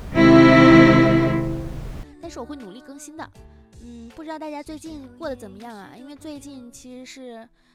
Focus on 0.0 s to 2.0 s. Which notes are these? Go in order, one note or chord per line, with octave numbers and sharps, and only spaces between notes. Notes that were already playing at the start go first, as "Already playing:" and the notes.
C3 D#3 G#3 C4 E4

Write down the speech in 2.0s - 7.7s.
但是我会努力更新的。嗯，不知道大家最近过得怎么样啊？因为最近其实是。